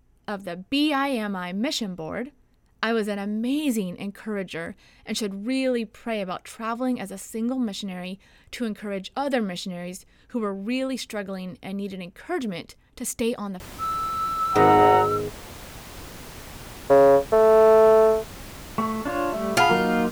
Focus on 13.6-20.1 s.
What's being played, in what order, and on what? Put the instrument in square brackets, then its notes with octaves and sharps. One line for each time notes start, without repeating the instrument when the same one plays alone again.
[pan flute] E6
[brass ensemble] G#1 F#5 A#5 [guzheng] G#2 D#3 B3
[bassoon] C#3
A3
[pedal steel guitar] A3 [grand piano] C#6
[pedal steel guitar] D4 F4 C#5
[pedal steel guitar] G3 A3 [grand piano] E5
[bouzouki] F4 [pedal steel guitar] G#4 F5 [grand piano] F#5 A5 B5
[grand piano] F#3 A#4 [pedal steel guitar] A#3 D#4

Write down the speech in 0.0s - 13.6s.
of the BIMI Mission Board I was an amazing encourager and should really pray about traveling as a single missionary to encourage other missionaries who were really struggling and needed encouragement to stay on the